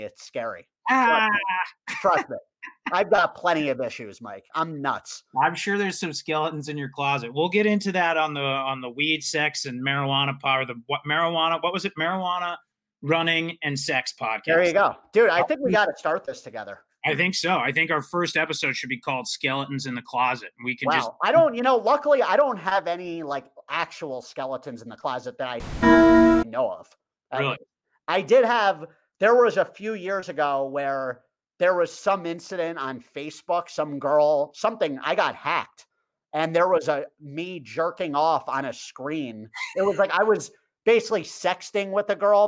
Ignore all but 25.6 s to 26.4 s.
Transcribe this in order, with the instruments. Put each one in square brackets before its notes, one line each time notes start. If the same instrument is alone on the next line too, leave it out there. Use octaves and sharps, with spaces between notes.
[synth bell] A#3 [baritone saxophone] E4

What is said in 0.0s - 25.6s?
It's scary. Ah. Trust me. I've got plenty of issues, Mike. I'm nuts. I'm sure there's some skeletons in your closet. We'll get into that on the on the weed, sex, and marijuana power. The what marijuana? What was it? Marijuana, running, and sex podcast. There you go, dude. I think we got to start this together. I think so. I think our first episode should be called "Skeletons in the Closet." We can wow. just. I don't. You know, luckily, I don't have any like actual skeletons in the closet that I